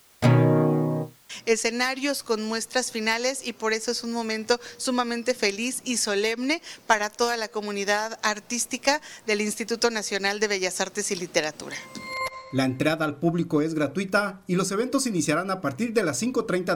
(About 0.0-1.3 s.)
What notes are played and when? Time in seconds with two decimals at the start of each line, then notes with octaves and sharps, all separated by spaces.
0.22 B2 D#3 C#4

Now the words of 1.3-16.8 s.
escenarios con muestras finales y por eso es un momento sumamente feliz y solemne para toda la comunidad artística del Instituto Nacional de Bellas Artes y Literatura. La entrada al público es gratuita y los eventos iniciarán a partir de las 5.30